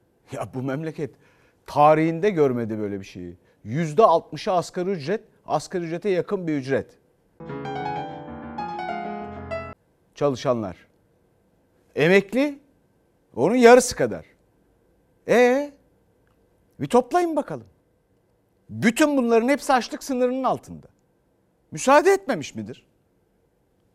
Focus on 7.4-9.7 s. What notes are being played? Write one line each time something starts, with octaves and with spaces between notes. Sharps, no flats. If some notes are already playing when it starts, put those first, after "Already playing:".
Already playing: D2 E3
C#3
C#3 G5
E3 F#5
G#5
D3 G5
D3
D#2
D#2
F3 G#5
G#5
F3
F#5
G#3 F5
G#3
F1
F1
E5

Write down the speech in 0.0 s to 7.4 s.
Ya bu memleket tarihinde görmedi böyle bir şeyi. Yüzde altmışı asgari ücret, asgari ücrete yakın bir ücret.